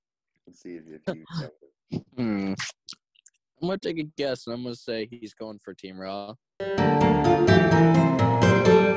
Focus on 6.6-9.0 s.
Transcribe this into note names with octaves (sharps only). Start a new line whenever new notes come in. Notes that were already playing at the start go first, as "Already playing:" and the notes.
Already playing: G3
D3 A#3
D2 A#3
D2 F4
E3 G4
E3 A#4
C3 C5
A#2
G3 C5
G3 A4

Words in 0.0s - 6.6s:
Let's see if you. hmm. I'm gonna take a guess, and I'm gonna say he's going for Team Raw.